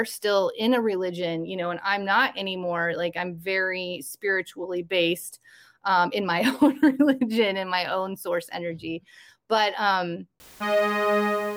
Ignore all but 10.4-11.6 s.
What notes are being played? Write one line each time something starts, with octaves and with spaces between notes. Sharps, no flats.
G#3 D#5